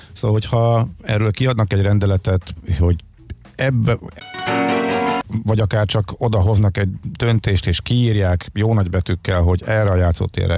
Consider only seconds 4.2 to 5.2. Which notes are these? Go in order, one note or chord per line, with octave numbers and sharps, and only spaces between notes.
F#5
F#4 F#5
A#2 F#3 A#3 C#4 A4
A#3 C4 F#4 G4 E5
F#3 A#3 B3 C#4
B3 C#4 A4 F5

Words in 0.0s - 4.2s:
Szóval, hogyha erről kiadnak egy rendeletet, hogy ebbe,